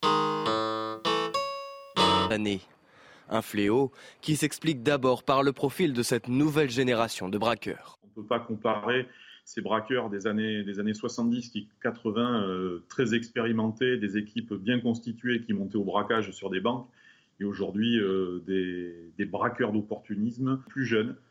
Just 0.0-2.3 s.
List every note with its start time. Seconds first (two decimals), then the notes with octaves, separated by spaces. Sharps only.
0.03 D#3 G#3
0.46 A2
1.05 E3 A3
1.34 C#5
1.97 F#2 D3 E3 D#4 E4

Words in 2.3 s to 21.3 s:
années. Un fléau qui s'explique d'abord par le profil de cette nouvelle génération de braqueurs peut pas comparer ces braqueurs des années, des années 70, qui 80, euh, très expérimentés, des équipes bien constituées qui montaient au braquage sur des banques, et aujourd'hui euh, des, des braqueurs d'opportunisme plus jeunes,